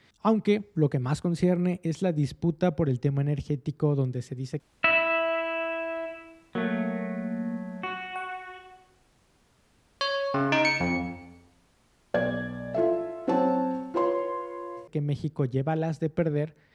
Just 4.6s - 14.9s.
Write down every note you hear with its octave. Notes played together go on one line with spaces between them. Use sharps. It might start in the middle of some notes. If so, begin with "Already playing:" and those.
E4 E5
F#3 A3 A#3
F#4
F#5
C#5
C#3
D#4
C#7
F2
B1 D5 G#6
F4 A4 E5
F#3 C4 F#4 C#5 A5
F4 B4 C#5 C6